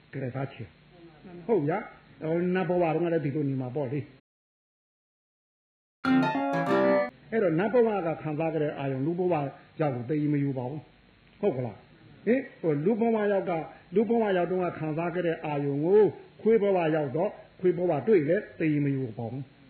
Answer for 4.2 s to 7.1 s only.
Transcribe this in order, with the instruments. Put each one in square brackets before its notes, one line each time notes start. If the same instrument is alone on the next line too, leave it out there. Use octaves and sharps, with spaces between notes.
[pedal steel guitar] D3 F3 F6 [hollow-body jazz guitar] C4
[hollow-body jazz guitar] D#5 [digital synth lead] A5
[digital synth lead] C#4 [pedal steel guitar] F5
[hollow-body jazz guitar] E3
[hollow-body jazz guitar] C3 G3 E4 [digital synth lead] D5
[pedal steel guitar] B3